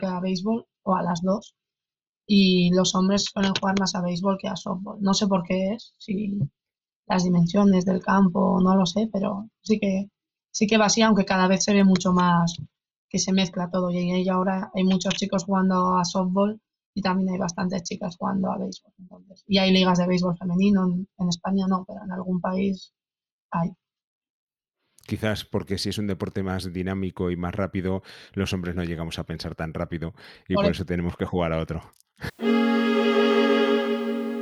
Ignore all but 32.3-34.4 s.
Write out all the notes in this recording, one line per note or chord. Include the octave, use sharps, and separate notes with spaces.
A#3 C#4 G#4